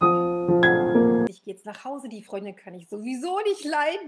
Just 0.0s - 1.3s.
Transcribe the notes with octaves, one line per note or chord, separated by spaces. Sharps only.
F3 D#6
F3
G#6
A#3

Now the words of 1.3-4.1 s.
Ich gehe jetzt nach Hause. Die Freundin kann ich sowieso nicht leiden.